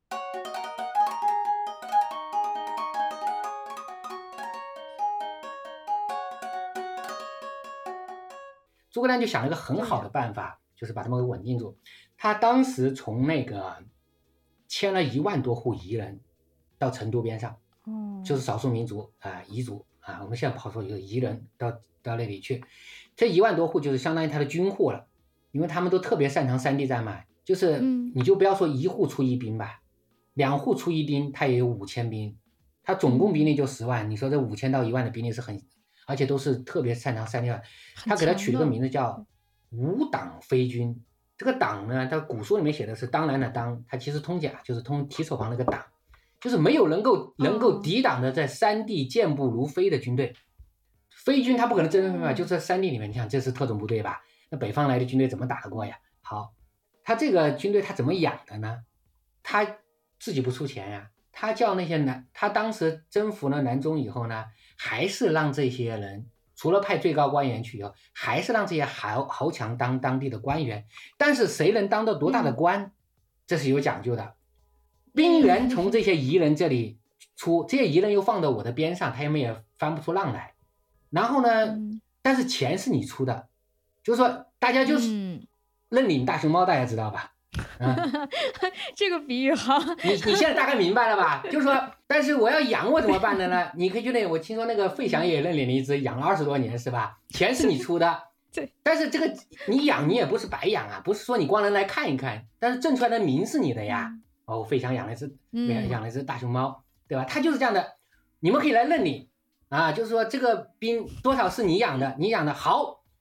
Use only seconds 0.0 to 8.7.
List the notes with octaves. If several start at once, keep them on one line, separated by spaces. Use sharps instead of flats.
C#5 F#5
F#4
D#5
A#4 F#5
D#5
D#5 F#5
G#5
D#5
C#6
A#5
G#4
A#5
G#4
D#5
F#5
D#5 G#5
A#5
D#4 C#6
G#4
D#6
D#4
A#5
D#5 C#6
G#5
D#4
D#5
G#4
F#5
C#5 D#6
C#5 C#6
D#6
F#4
D#6
F#4 C#6
C#5
G#5
A#5
C#5
D#4
G#4
D#4
C#5
D#4
G#4
C#5 F#5
C#5
F#5
F#4
F#4 F#5
C#5
F#5
D#5
C#5
C#5
C#5
F#4
F#4
C#5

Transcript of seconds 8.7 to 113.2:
诸葛亮就想了一个很好的办法，就是把他们给稳定住。他当时从那个迁了一万多户彝人到成都边上，嗯，就是少数民族啊，彝族啊。我们现在跑出一个彝人到到那里去，这一万多户就是相当于他的军户了，因为他们都特别擅长山地战嘛。就是你就不要说一户出一兵吧。两户出一丁，他也有五千兵，他总共兵力就十万。你说这五千到一万的兵力是很，而且都是特别擅长山地战。他给他取了个名字叫五党飞军。这个党呢，他古书里面写的是当然的当，他其实通假，就是通提手旁那个党，就是没有能够能够抵挡的在山地健步如飞的军队。飞军他不可能真正嘛，就在山地里面。你想这是特种部队吧？那北方来的军队怎么打得过呀？好，他这个军队他怎么养的呢？他。自己不出钱呀，他叫那些南，他当时征服了南中以后呢，还是让这些人除了派最高官员去以后，还是让这些豪豪强当当地的官员。但是谁能当到多大的官，这是有讲究的。兵源从这些彝人这里出，这些彝人又放到我的边上，他们也翻不出浪来。然后呢，但是钱是你出的，就是说大家就是认领大熊猫，大家知道吧？啊，这个比喻好。你你现在大概明白了吧？就是说，但是我要养我怎么办的呢？你可以觉得，我听说那个费翔也认领了一只，养了二十多年，是吧？钱是你出的， 对。但是这个你养你也不是白养啊，不是说你光能来看一看，但是挣出来的名是你的呀。哦，费翔养了一只，养了一只大熊猫，对吧？他就是这样的，你们可以来认领啊。就是说，这个兵多少是你养的，你养的好，